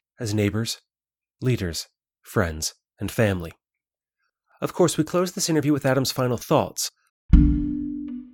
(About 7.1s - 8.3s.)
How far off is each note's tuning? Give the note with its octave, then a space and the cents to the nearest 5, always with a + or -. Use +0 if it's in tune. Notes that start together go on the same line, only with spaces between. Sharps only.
B3 +0 D4 +0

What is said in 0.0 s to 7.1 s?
as neighbors, leaders, friends, and family. Of course, we close this interview with Adam's final thoughts,